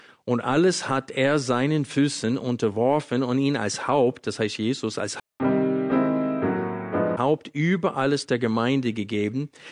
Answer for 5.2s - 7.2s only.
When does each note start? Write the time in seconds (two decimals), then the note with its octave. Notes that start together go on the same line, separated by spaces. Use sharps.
5.40 C3 D#3 G3
5.90 D#3 G#3 C4 E4
6.42 A2 F#3 A#3 C#4 F#4
6.92 A2 F3 G#3 B3 D4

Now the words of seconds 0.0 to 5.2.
Und alles hat er seinen Füßen unterworfen und ihn als Haupt, das heißt Jesus, als